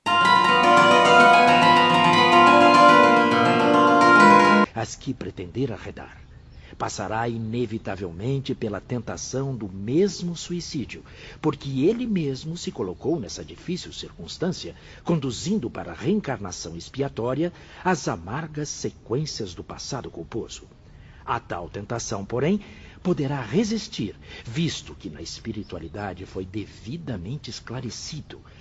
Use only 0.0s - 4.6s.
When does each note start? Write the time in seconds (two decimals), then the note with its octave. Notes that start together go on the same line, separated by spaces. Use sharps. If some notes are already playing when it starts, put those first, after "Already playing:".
0.06 F4 A#5
0.21 F#3 B5
0.35 F4
0.44 B3 A#5
0.63 F4 D5
0.76 F#3 D5
0.91 B3 D#5
1.05 B3 F5
1.20 B3 F#5
1.33 B3 G#5
1.47 F3 A#5
1.61 F3 B5
1.76 B3 A#5
1.89 F3 A#5
2.04 F3
2.13 B3 B5
2.32 F4 A#5
2.46 D4 G#5
2.60 F4 F5
2.74 F4 D5
2.88 A#3 B4
3.03 A#3
3.16 A#3
3.31 B2
3.45 F3
3.59 D4
3.74 F4
3.87 F4
4.01 F4 A#4
4.15 G#3 B4
4.30 G#3
4.39 A#4
4.44 G#3